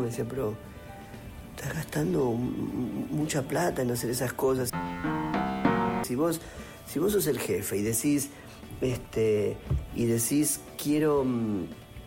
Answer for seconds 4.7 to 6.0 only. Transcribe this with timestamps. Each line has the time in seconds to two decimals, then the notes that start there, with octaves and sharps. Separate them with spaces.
4.73 F2
5.04 D#3 A#3
5.34 C2
5.65 A#2 F#3 A#3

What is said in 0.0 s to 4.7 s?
Me decía, pero estás gastando mucha plata en hacer esas cosas.